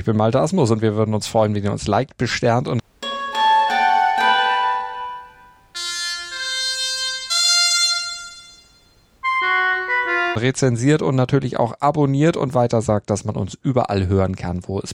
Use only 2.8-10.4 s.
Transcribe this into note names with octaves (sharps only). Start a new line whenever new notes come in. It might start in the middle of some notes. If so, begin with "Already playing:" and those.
C#5
C#5 A5
F#5 G5 A5
B4 G5 A5
F4
C5
F5
C6
F#4
B4
F4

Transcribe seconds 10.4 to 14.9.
rezensiert und natürlich auch abonniert und weiter sagt, dass man uns überall hören kann, wo es